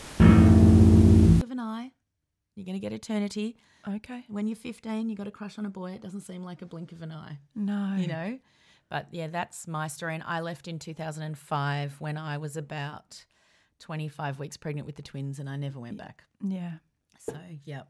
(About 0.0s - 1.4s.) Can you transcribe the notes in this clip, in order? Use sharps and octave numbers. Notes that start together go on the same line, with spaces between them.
A1 F2 G#2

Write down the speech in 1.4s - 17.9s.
of an eye. You're going to get eternity. Okay. When you're 15, you got a crush on a boy. It doesn't seem like a blink of an eye No. you know. But yeah, that's my story. And I left in 2005 when I was about 25 weeks pregnant with the twins, and I never went back. Yeah. So yeah,